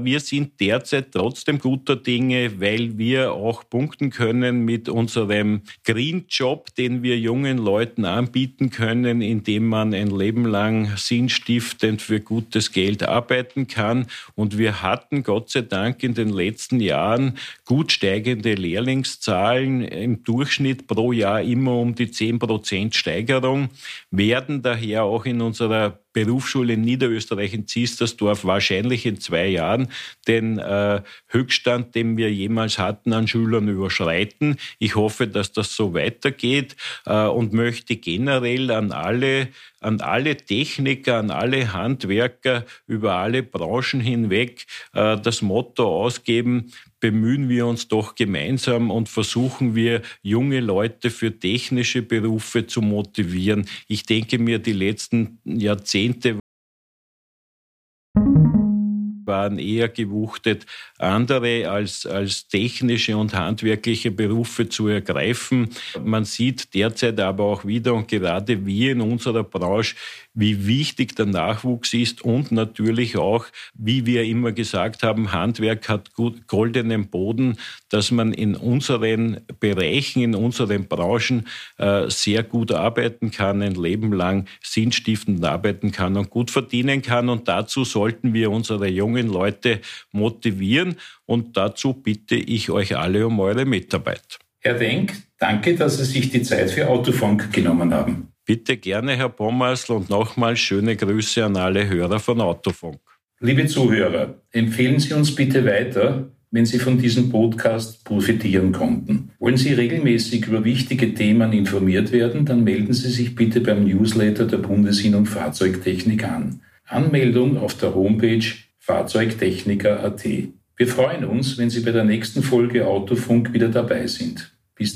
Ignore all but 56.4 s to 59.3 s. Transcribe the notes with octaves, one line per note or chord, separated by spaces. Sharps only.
G#3
C#4
D#3
A#3
G#3